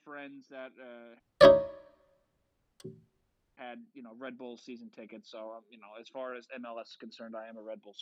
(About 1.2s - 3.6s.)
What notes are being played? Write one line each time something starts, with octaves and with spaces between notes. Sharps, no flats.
D#4 E4 C#5 D5